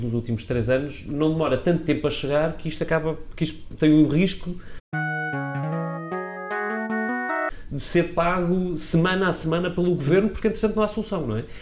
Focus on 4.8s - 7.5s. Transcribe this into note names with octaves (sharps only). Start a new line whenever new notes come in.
D#3 F#5
C#3 C#4
C#3
D#3
E3 D#5
F#3 G#4
G#3 F#4
A3
A3 F#4
B3
D#4 E5